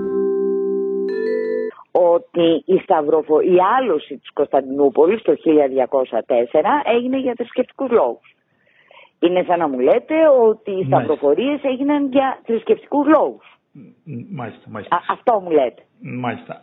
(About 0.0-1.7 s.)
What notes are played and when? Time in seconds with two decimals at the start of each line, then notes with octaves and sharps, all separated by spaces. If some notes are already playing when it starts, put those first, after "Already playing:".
Already playing: G3 C4 E4 G4
1.09 B3 F4 A4
1.26 B4
1.45 A4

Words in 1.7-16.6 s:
ότι η, σταυροφο... η άλωση της Κωνσταντινούπολης το 1204 έγινε για θρησκευτικούς λόγους. Είναι σαν να μου λέτε ότι οι σταυροφορίες έγιναν για θρησκευτικούς λόγους. Μάλιστα, μάλιστα. αυτό μου λέτε. Μάλιστα.